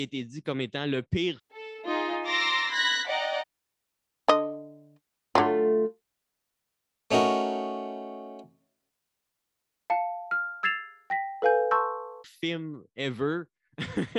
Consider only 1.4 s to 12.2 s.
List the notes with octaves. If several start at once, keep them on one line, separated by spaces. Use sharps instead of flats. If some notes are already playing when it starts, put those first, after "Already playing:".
A4
D#4 F4 G#4
A#5 C6 D6 E6 A6 A#6
B5 F#6 G#6 A#6 B6
D5 D#5 F#5 G5 A#5
D3 D#5
D3 F#3 A3 F4
A3 C#4 D#4 F#4 A#4
F5 A5 C#7
F6
E6 G#6 A6 C7 E7 F7
G5 A#6 B6
A4 B4 F5 G#5 G6
A5 C6 C#6 E6 G6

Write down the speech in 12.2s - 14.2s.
film ever.